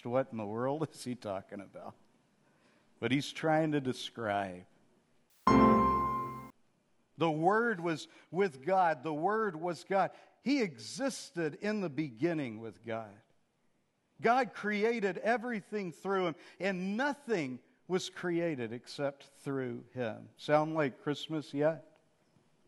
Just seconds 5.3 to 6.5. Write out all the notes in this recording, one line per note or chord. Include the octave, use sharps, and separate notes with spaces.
C2 A#2 A3 C4 C6